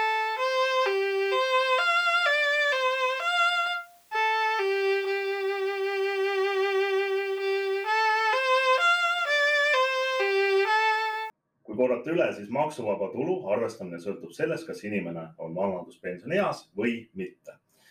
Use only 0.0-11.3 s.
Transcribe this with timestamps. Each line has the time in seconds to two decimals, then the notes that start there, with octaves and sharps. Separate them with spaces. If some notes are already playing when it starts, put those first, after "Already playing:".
Already playing: A4
0.38 C5
0.85 G4
1.32 C5
1.78 F5
2.26 D5
2.72 C5
3.19 F5
4.12 A4
4.59 G4
5.06 G4
7.39 G4
7.86 A4
8.33 C5
8.79 F5
9.27 D5
9.74 C5
10.19 G4
10.67 A4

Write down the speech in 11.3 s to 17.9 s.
kui korrata üle, siis maksuvaba tulu arvestamine sõltub sellest, kas inimene on vanaduspensionieas või mitte.